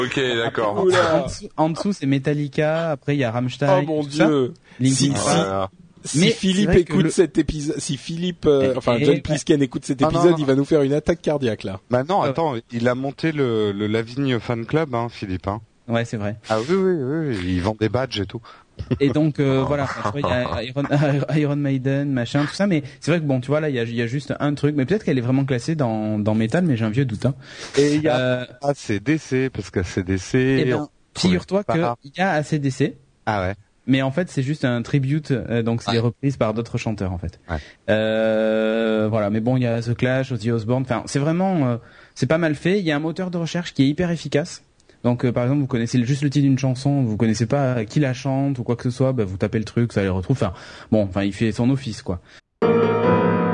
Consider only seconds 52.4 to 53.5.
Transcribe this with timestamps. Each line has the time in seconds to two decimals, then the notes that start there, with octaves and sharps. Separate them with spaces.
52.62 A1 A#3
52.83 A#3
53.03 G#2 F3 B3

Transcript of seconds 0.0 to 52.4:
Ok, d'accord. En dessous, c'est Metallica, après il y a Rammstein, Oh mon dieu. Linkin Si- Mais Philippe écoute le- cet épisode, si Philippe, euh, Et- enfin et- John Plisken écoute cet Ah, non, épisode, non. il va nous faire une attaque cardiaque là. Bah non, Euh. attends, il a monté le, le Lavigne Fan Club, hein, Philippe. Hein. Ouais, c'est vrai. Ah oui, oui, oui, oui, il vend des badges et tout. Et donc euh, voilà, il y a Iron, Iron Maiden, machin, tout ça. Mais c'est vrai que bon, tu vois là, il y a, il y a juste un truc. Mais peut-être qu'elle est vraiment classée dans dans métal, mais j'ai un vieux doute. Hein. Et il y a Euh, ACDC, parce qu'ACDC... eh bien, figure-toi Pas que grave. il y a ACDC. Ah ouais. Mais en fait, c'est juste un tribute, euh, donc c'est Ouais. des reprises par d'autres chanteurs en fait. Ouais. Euh, voilà, mais bon, il y a The Clash, Ozzy Osbourne. Enfin, c'est vraiment, c'est pas mal fait. Il y a un moteur de recherche qui est hyper efficace. Donc, euh, par exemple, vous connaissez juste le titre d'une chanson, vous connaissez pas qui la chante ou quoi que ce soit, bah, vous tapez le truc, ça les retrouve. Enfin, bon, enfin, il fait son office quoi.